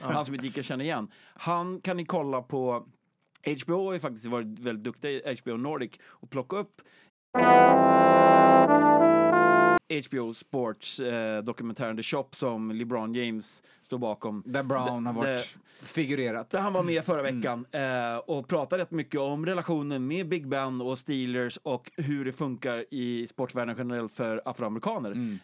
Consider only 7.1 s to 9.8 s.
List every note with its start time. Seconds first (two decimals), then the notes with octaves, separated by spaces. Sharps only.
7.34 F2 E3 G3 B3
7.67 C4
8.66 G2 E3 A3 D4
8.99 E4
9.32 F4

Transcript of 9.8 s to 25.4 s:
HBO Sports eh, dokumentären The Shop som LeBron James står bakom. Där Brown har varit figurerat. Där han var med förra veckan eh, och pratade rätt mycket om relationen med Big Ben och Steelers och hur det funkar i sportvärlden generellt för afroamerikaner.